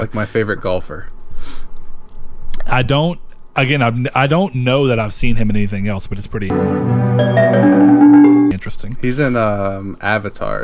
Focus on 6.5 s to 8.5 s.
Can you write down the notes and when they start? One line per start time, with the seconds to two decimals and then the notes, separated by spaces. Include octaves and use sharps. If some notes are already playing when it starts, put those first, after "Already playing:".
Already playing: F#2 D3 G3 B3 F#4
6.83 B2 G3 B3
7.19 D5
7.37 E5
7.53 C#5
7.63 D4
7.72 C#4
7.81 D4
7.89 C#4
8.01 D4
8.13 D4
8.24 G4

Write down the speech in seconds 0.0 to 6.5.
Like my favorite golfer. I don't. Again, I've, I don't know that I've seen him in anything else, but it's pretty